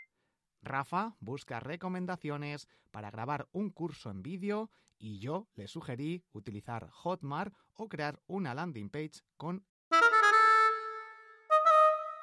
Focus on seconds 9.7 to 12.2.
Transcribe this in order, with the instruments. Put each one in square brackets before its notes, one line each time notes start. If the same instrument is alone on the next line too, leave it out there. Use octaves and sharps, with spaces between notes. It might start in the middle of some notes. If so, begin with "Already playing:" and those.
[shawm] E4
A#4
A4
G#4
A4
D#5
E5
D#5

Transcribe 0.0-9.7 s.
Rafa busca recomendaciones para grabar un curso en vídeo y yo le sugerí utilizar Hotmart o crear una landing page con